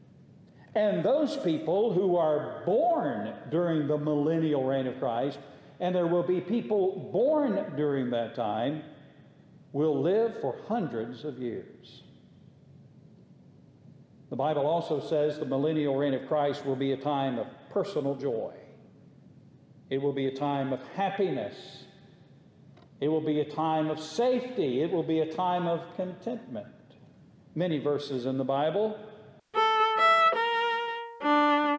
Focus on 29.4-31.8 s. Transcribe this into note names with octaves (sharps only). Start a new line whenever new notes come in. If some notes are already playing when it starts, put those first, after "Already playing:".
A4
E5
A#4
D4